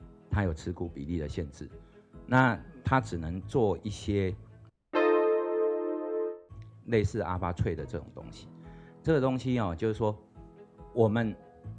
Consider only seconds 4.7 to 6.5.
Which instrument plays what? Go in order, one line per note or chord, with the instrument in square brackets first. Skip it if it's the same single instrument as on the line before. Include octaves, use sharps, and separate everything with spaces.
[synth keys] D#4 F4 A4 C5 D#5